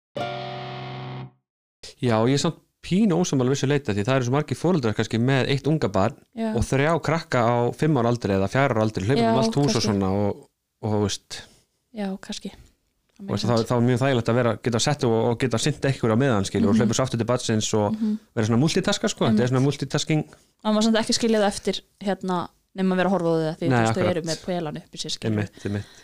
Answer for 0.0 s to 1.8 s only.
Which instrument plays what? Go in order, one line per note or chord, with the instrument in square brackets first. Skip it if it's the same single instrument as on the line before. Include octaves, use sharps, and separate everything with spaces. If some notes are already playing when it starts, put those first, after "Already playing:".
[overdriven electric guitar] C2 F#4 [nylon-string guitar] D5 F5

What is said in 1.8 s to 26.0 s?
Já, ég er samt pínu ósamal vissu leita því það eru svo margir fóreldrar kannski með eitt unga barn Já. og þrjá krakka á fimm ára aldri eða fjara ára aldri, hlaupum Já, um allt hús og svona og, og já, kannski og sens. þá er mjög þægilegt að vera, geta sett og, og geta sint eitthvað á meðan skilur Mhm. og hlaupur svo aftur til batsins og vera svona multitaska sko, þetta er svona multitasking. Maður var samt ekki skiljað eftir hérna nema að vera að horfa á þau því Nei, þú eru með pelan upp í sér einmitt.